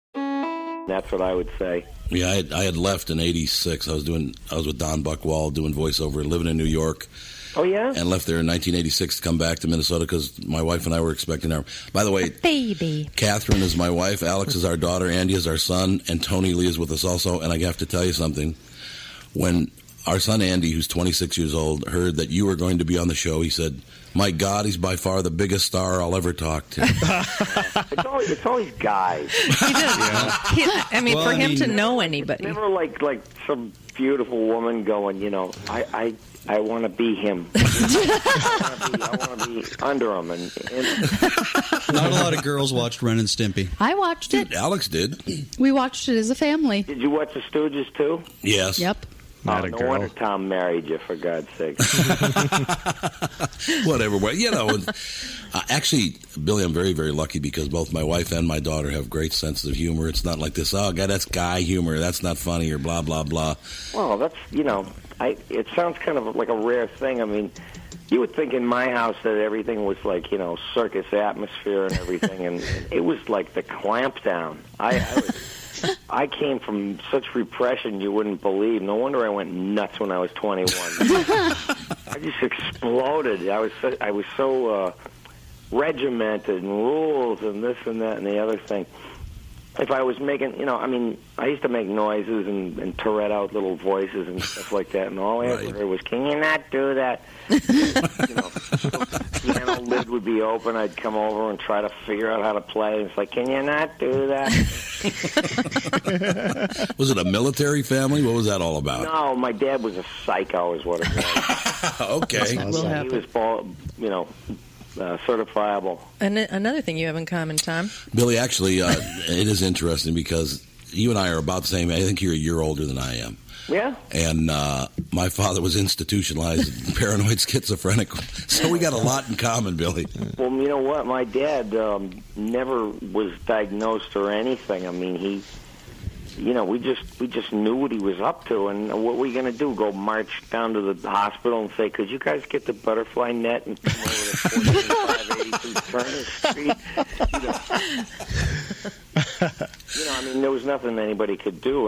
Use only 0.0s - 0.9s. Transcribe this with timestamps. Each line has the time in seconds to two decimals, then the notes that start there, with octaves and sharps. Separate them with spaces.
0.15 C#4
0.43 E4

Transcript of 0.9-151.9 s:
That's what I would say. Yeah, I had, I had left in '86. I was doing I was with Don Buchwald doing voiceover, living in New York. Oh yeah, and left there in 1986 to come back to Minnesota because my wife and I were expecting our. By the way, Baby. Catherine is my wife, Alex is our daughter, Andy is our son, and Tony Lee is with us also. And I have to tell you something. When our son Andy, who's 26 years old, heard that you were going to be on the show, he said, "My God, he's by far the biggest star I'll ever talk to." it's always it's always guys. He does. He- I mean, Well, for I him to know anybody. Never like like some beautiful woman going. You know, I I. I want to be him. I want to be under him, and, and Not a lot of girls watched Ren and Stimpy. I watched it. Alex did. We watched it as a family. did you watch the Stooges too? Yes. Yep. Oh, no wonder Tom married you, for God's sake. Whatever. Well, you know, uh, actually, Billy, I'm very, very lucky because both my wife and my daughter have great senses of humor. It's not like this, oh, God, that's guy humor. That's not funny or blah, blah, blah. Well, that's you know, I. It sounds kind of like a rare thing. I mean, you would think in my house that everything was like you know circus atmosphere and everything, and it was like the clamp down. I. I was, I came from such repression you wouldn't believe. No wonder I went nuts when I was 21. I just exploded. I was so, I was so uh, regimented and rules and this and that and the other thing. If I was making, you know, I mean, I used to make noises and, and Tourette out little voices and stuff like that, and all I ever heard was, "Can you not do that?" you know, piano lid would be open. I'd come over and try to figure out how to play. It's like, "Can you not do that?" Was it a military family? What was that all about? No, my dad was a psycho, is what it was. okay. he was, ball, you know, uh, certifiable. An- another thing you have in common, Tom. Billy, actually, uh, it is interesting because you and I are about the same. I think you're a year older than I am. Yeah. And uh, my father was institutionalized, paranoid schizophrenic. So we got a lot in common, Billy. Well, you know what? My dad um, never was diagnosed or anything. I mean, he, you know, we just we just knew what he was up to, and what were we going to do? Go march down to the hospital and say, "Could you guys get the butterfly net and come over to 14582 Turner Street?" You know, you know, I mean, there was nothing anybody could do.